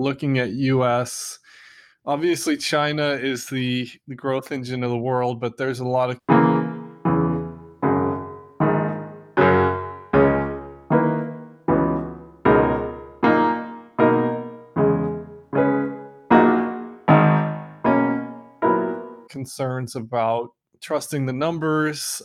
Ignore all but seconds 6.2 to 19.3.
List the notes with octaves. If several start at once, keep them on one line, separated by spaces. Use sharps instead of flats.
C#3 E3 A#3
E2 C#3 E3
G#1 F#2 C#3 F#3
A#1 G#2 D#3
F#2 C#3 F#3 C#4
C#2 C#3 G#3 C#4
D#3 A#3 E4 B4
C#2 C#3 E3 B3 F#4
C#2 B2 G#3 D#4 A#4
A#2 A#3 D#4
B2 A#3 D#4 A#4
E2 C#3 G#3
C#3 G#3 C#4 G#4 B4
A#1 A#2 A#3 D#4 F#4
G#1 G#2 D#3
B2 A#3 C#4
A#2 F#3 B3 E4 A#4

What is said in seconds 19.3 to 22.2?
concerns about trusting the numbers.